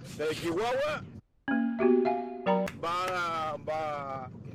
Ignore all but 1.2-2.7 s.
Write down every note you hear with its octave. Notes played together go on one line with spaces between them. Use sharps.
A#3 C#4
B3 F#4 G4 E5
E5 F5 G#5
F#3 A#4 D5 G5 A#5 B5